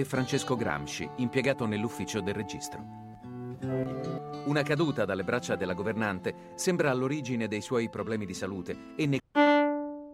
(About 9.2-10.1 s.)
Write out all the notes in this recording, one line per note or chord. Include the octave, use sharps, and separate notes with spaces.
D4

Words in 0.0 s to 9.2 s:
Francesco Gramsci, impiegato nell'ufficio del registro. Una caduta dalle braccia della governante sembra all'origine dei suoi problemi di salute e ne